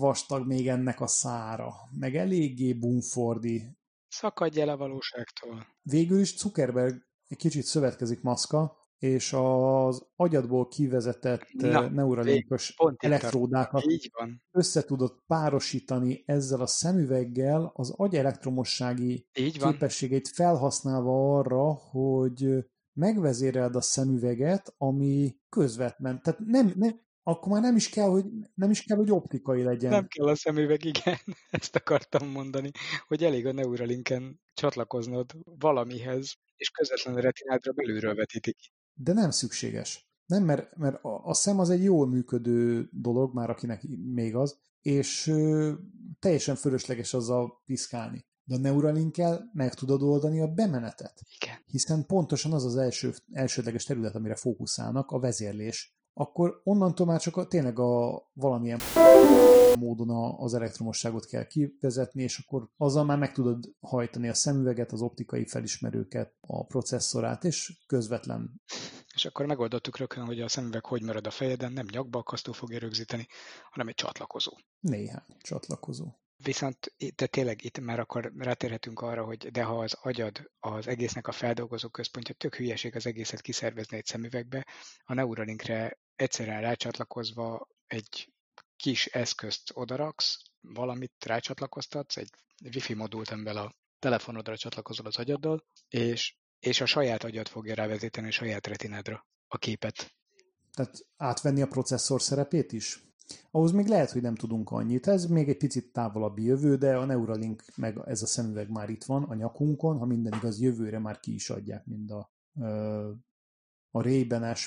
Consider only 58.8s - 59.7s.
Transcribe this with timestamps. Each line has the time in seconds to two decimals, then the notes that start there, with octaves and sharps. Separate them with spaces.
58.96 E4
59.05 C5
59.14 G4
59.23 D4
59.32 B3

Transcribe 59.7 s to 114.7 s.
módon a, az elektromosságot kell kivezetni, és akkor azzal már meg tudod hajtani a szemüveget, az optikai felismerőket, a processzorát, és közvetlen. És akkor megoldottuk rögtön, hogy a szemüveg hogy marad a fejeden, nem nyakba akasztó fogja rögzíteni, hanem egy csatlakozó. Néhány csatlakozó. Viszont de tényleg itt már akkor rátérhetünk arra, hogy de ha az agyad az egésznek a feldolgozó központja, tök hülyeség az egészet kiszervezni egy szemüvegbe, a Neuralinkre egyszerűen rácsatlakozva egy kis eszközt odaraksz, valamit rácsatlakoztatsz, egy wifi modult, amivel a telefonodra csatlakozol az agyaddal, és, és a saját agyad fogja rávezetni a saját retinádra a képet. Tehát átvenni a processzor szerepét is? Ahhoz még lehet, hogy nem tudunk annyit. Ez még egy picit távolabbi jövő, de a Neuralink meg ez a szemüveg már itt van a nyakunkon, ha minden igaz, jövőre már ki is adják mind a, a Ray-Ban-es,